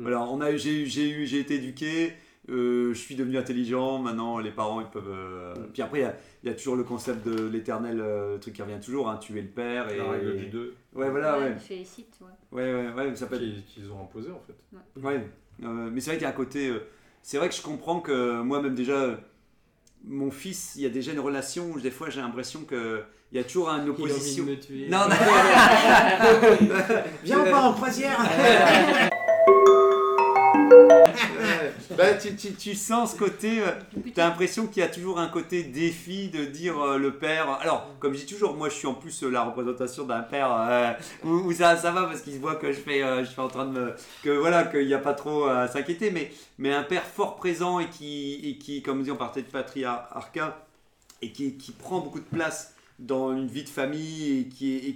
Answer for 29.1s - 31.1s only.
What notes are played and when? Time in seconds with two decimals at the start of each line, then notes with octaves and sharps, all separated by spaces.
29.12 F5
29.28 E5
29.47 G4
29.66 D#6
29.91 D#6
30.18 A#5
30.36 G5
30.54 D4
30.71 B4
30.90 E5